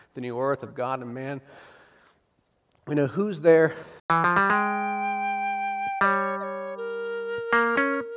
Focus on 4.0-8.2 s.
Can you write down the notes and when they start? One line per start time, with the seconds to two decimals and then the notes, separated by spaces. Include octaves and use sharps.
4.10 E3
4.24 F3
4.36 G3
4.50 G#3 G5
6.01 G3 D#5
6.05 C#5
6.40 D#5
6.43 C#5
6.77 A#4
7.53 A#3
7.77 C#4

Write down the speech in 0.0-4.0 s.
the new earth of God and man. We know who's there,